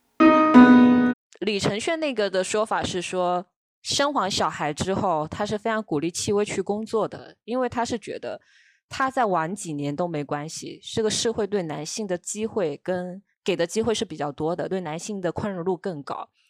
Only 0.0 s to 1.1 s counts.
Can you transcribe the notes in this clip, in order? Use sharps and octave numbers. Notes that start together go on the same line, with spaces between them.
D#4
B3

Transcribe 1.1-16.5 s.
李承铉那个的说法是说，生完小孩之后，他是非常鼓励戚薇去工作的，因为他是觉得他再晚几年都没关系，这个社会对男性的机会跟给的机会是比较多的，对男性的宽容度更高。